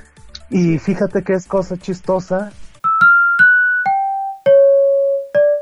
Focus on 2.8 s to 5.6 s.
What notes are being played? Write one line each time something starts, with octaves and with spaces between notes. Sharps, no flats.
E6
F6
F#6
G5
C#5
D5